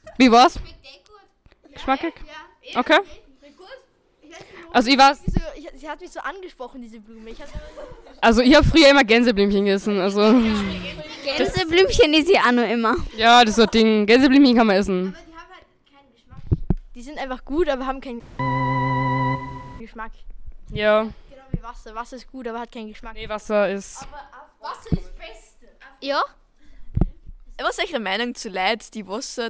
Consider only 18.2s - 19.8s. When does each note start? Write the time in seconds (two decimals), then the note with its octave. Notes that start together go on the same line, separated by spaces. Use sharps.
18.39 C3 B5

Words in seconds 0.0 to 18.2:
Wie war's? Geschmackig? Okay. Also ich weiß, So, ich, sie hat mich so angesprochen, diese Blume. Ich also ich habe früher immer Gänseblümchen gegessen. Also Gänseblümchen ist ja auch noch immer. ja, das ist so ein Ding. Gänseblümchen kann man essen. die sind einfach gut, aber haben keinen